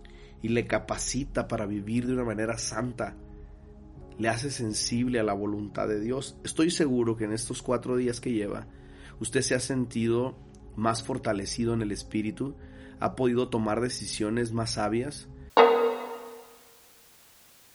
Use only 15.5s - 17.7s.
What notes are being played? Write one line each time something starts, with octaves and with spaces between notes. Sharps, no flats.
B3 A#4 C#5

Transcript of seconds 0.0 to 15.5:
y le capacita para vivir de una manera santa le hace sensible a la voluntad de Dios. Estoy seguro que en estos cuatro días que lleva, usted se ha sentido más fortalecido en el espíritu, ha podido tomar decisiones más sabias,